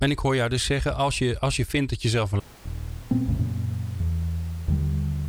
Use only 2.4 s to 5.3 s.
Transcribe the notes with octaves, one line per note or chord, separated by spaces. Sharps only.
D#1
A#2 B3 C4
A1 E2 A2 C#3
F#2 A#2 C#3
E2
D#2 D3 G3